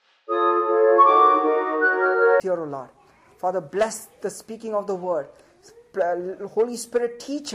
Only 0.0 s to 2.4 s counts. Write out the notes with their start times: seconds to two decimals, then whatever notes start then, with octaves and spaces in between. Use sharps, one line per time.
0.27 F4 A4 C#5 D#6
0.66 F4 A4 C#5
0.98 C#6
1.04 D#4 F#4 A#4 D6
1.42 D#4 F#4 A#4
1.81 F#4 A#4 C#5 F#6
2.00 F6
2.19 F#4 A#4 C#5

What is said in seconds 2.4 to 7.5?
here, O Lord. Father, bless the speaking of the word. Uh, Holy Spirit, teach